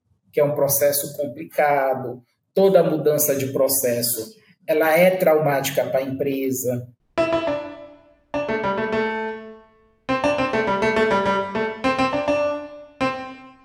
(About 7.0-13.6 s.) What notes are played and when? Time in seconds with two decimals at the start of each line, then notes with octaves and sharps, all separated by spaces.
7.18 E4
7.33 E4
7.47 D4
8.34 D4
8.49 A3
8.63 G3
8.78 A3
8.92 A3
10.09 C4
10.24 D4
10.38 C4
10.53 A3
10.67 G3
10.82 A3
10.96 A3
11.11 G3
11.25 G3
11.55 A3
11.84 C4
11.99 C4
12.13 D4
12.28 D4
13.01 C4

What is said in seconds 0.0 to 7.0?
Que é um processo complicado. Toda mudança de processo ela é traumática para a empresa.